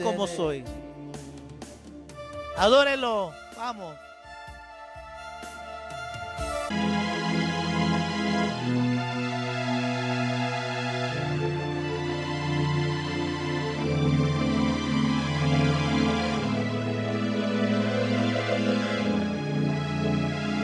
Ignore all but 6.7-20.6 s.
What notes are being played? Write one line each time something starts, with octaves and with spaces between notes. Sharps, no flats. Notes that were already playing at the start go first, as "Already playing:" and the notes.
Already playing: F2 E3 G#3 F5 G#5 B5
C6
B2 B3 A5
F5
E5
G#5
G#5
A5
F2 D3 F3
B5
C6
E2 D3 A3 C4 D6
C6
B5
G#5
F5
G#5
A2 G#3 B3 E5
D5
B4
C5
F5
F5
G#5
F2 D3 G#3 G#5
E5
F5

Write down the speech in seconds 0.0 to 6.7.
como soy. Adórelo. Vamos.